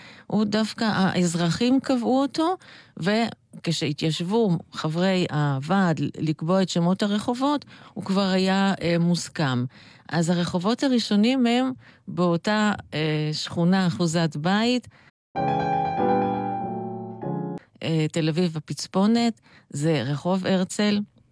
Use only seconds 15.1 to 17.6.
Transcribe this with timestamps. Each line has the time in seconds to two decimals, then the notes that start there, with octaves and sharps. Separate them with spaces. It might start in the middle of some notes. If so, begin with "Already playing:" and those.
15.35 C#3 E3 G#3 C#4 G5
15.48 G#5
15.59 G5
15.73 G#5
15.85 G5
15.97 A#2 G3 B3 D4 F4 G#5
16.08 G5
16.22 G#5
16.34 G5
16.60 A#2 F#3 A3
17.22 D3 F3 G#3 C#4 G#5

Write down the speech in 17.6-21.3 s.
אה, תל אביב הפצפונת, זה רחוב הרצל,